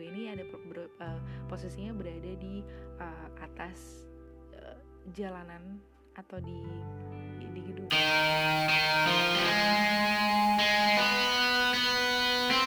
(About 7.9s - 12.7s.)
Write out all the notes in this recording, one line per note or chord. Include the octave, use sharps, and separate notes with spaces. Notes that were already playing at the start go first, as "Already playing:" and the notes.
D#3
D#3
F3
G3
G#3
G#3
B3
B3
C4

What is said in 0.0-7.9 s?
ini ada ber, uh, posisinya berada di uh, atas uh, jalanan atau di di gedung